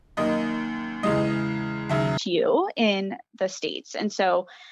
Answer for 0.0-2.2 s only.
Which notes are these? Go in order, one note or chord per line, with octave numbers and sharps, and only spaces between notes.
F#2 D#3 A#3 D#5
E2 C#3 E3 G#3 D#5
D#2 C#3 F#3 E5